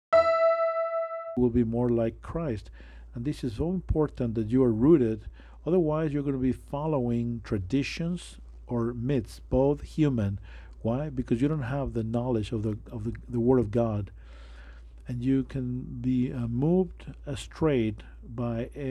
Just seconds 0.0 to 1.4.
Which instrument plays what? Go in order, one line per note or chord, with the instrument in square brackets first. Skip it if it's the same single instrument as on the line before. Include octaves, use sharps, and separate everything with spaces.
[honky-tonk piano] E5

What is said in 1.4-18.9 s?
will be more like Christ. And this is so important that you are rooted. Otherwise, you're going to be following traditions or myths, both human. Why? Because you don't have the knowledge of the of the, the Word of God and you can be uh, moved astray by